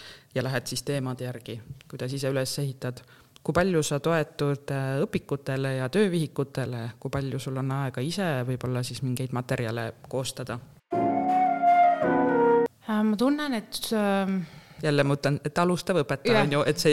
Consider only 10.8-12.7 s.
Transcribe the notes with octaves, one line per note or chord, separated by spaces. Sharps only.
A#2 F3 G#3 C#4 F4 F5
F#5
F#5
F5
F5
D#5
C#3 F3 B3 B4
A#4